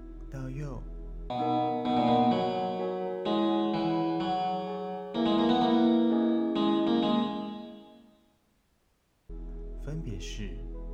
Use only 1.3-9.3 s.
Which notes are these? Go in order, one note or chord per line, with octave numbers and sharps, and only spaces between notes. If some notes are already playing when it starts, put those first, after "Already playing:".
Already playing: B2
B3 D#4 A#4
B2 B3 D#4 A#4
A#2
B2
F#3 F#4 A#4 C#5 G#5
F#4 A#4 C#5 G#5
G#3 E4 G#4 C#5 F#5
E3 E4 G#4 C#5 F#5
F#3 G#4 C#5 G#5
G#4 C#5 G#5
A#3 E4 B4 E5 G#5
G#3
A#3
B3
A#3 E4 B4 E5 G#5
C#4 E4 G#4 D#5 G#5
G#3 C#4 E4 G#4 D#5 G#5
A#3
G#3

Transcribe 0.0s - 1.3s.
到右。